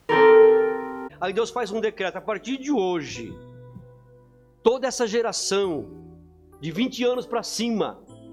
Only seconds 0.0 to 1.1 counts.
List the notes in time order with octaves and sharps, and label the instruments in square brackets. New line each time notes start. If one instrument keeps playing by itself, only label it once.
[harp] C4 G4 A4 A#4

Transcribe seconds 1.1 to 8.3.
Aí Deus faz um decreto: a partir de hoje, toda essa geração de 20 anos para cima